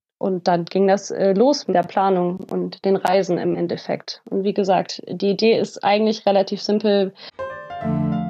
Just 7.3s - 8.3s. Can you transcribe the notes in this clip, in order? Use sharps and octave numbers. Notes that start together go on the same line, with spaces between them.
C5
D5
F5
F2 D3 F3 A3 E5
F5